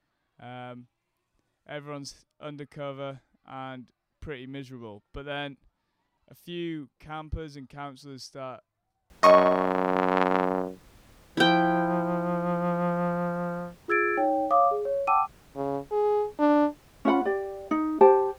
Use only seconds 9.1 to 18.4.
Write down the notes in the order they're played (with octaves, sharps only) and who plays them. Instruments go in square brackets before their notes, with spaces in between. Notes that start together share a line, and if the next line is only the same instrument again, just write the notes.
[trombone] F#2 [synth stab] D#5 C#6
[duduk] F3 [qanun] E4 G5
[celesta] F4 G#4 E6 G#6 A6 D7
D#4 C#5 G5
C#5 F5 D6 D#6
G#4
C#5
F#5 G5 A5 D6 E6 D#7
[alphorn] C#3
G#4
D4
[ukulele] C#4 F4 F#5 B5
G4 D5
D#4
G4 C5 G5 A5